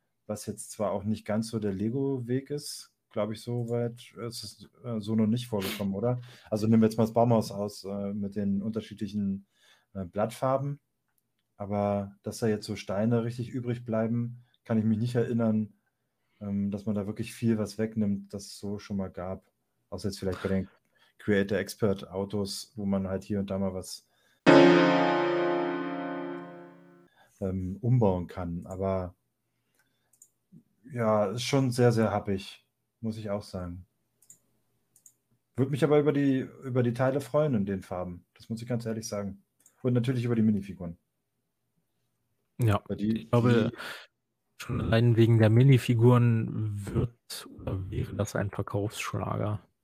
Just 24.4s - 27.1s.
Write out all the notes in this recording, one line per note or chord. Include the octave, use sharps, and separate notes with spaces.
D3 F3 C#4 D#4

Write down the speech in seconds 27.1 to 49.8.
ähm, umbauen kann. Aber ja, ist schon sehr, sehr happig, muss ich auch sagen. Würde mich aber über die, über die Teile freuen in den Farben. Das muss ich ganz ehrlich sagen. Und natürlich über die Minifiguren. Ja, die, ich glaube, die, schon allein wegen der Minifiguren wird oder wäre das ein Verkaufsschlager.